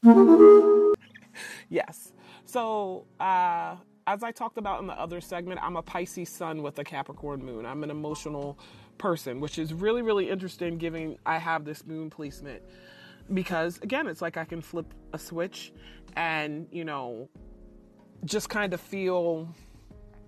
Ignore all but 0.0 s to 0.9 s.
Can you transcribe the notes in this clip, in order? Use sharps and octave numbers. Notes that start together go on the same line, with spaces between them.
A#3
G4
E4
G#4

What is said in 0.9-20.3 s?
yes. So, uh, as I talked about in the other segment, I'm a Pisces sun with a Capricorn moon. I'm an emotional person, which is really, really interesting given I have this moon placement. Because again, it's like I can flip a switch and, you know, just kind of feel